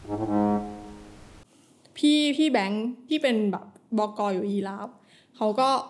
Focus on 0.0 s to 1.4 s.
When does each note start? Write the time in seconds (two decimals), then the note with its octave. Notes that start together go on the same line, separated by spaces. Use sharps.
0.06 G#2
0.15 A2
0.23 G#2